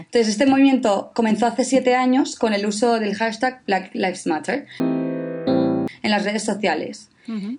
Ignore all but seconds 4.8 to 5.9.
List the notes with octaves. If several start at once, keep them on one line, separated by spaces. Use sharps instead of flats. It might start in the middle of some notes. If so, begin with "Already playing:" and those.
Already playing: E3 A3 C4 D#4 G4
A2 E3 G3 C4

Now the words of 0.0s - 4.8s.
Entonces, este movimiento comenzó hace siete años con el uso del hashtag Black Lives Matter